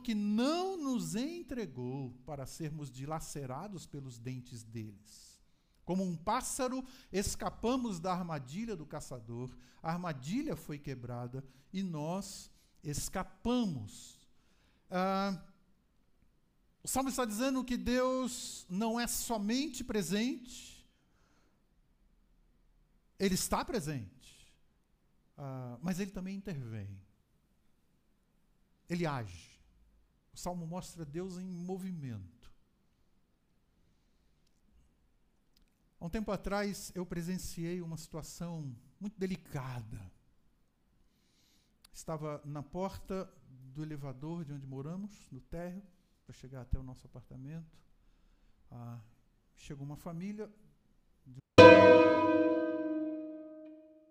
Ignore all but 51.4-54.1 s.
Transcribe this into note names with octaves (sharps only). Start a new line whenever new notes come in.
D#4 E4 B4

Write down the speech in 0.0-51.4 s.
que não nos entregou para sermos dilacerados pelos dentes deles. Como um pássaro, escapamos da armadilha do caçador, a armadilha foi quebrada e nós escapamos. Ah, o salmo está dizendo que Deus não é somente presente, Ele está presente Uh, mas ele também intervém. Ele age. O salmo mostra Deus em movimento. Há um tempo atrás eu presenciei uma situação muito delicada. Estava na porta do elevador de onde moramos, no térreo, para chegar até o nosso apartamento. Ah, chegou uma família de